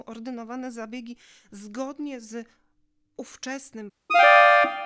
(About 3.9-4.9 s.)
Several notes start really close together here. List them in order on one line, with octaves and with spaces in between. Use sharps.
D#6 F5 G5 D5